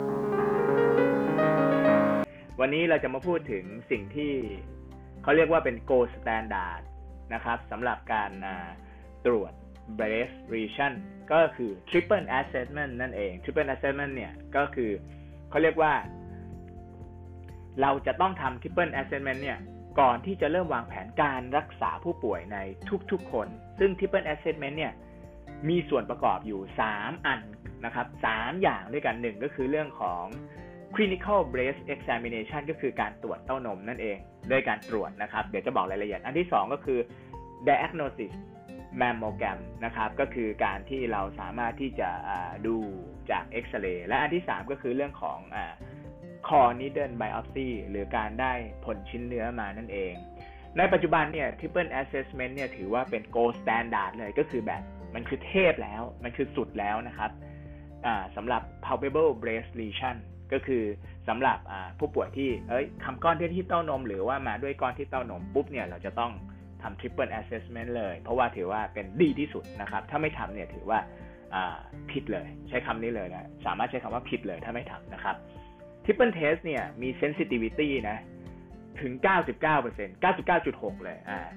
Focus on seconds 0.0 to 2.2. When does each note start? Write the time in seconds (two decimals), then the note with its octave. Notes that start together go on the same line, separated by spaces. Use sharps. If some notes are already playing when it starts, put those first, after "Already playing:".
Already playing: C#3 G#3
0.08 D#2
0.23 G#3
0.32 G4
0.38 D#2 G#4
0.53 D#2
0.58 A#4
0.68 C#3
0.78 A#4
0.83 D#2
0.98 C#4 B4
1.13 G#3
1.27 D#3
1.38 D#3 D#5
1.57 C#4 D#5
1.71 C#4 C#5
1.85 G#2 D#5